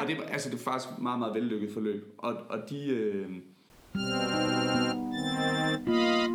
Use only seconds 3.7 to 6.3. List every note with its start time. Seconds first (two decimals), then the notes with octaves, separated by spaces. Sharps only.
3.95 B2 G3 C4 F6
4.34 D#4
4.74 B3
5.13 D#3 C4 A6
5.87 A#3 F4 D#5 F5 B5